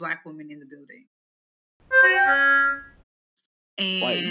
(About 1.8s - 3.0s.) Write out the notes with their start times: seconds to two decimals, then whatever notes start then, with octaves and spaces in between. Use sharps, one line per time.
1.92 C5
2.03 F#4
2.15 G5
2.26 C#4